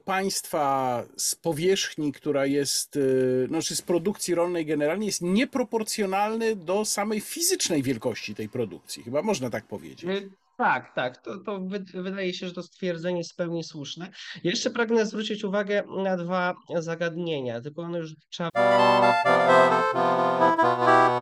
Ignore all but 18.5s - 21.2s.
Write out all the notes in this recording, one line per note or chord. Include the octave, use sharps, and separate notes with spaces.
B2 G3 B3 D5 F5
B5
A5 C6
F5 A5
C3 F3 B3 D5 F5
F5
C5 E5
A4 C5
C3 F3 B3 F4
F4
E4
E4
B2 B3 F4
F4
E4 G4